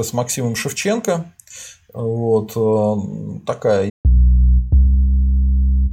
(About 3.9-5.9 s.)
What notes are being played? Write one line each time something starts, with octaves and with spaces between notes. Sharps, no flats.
B1
C2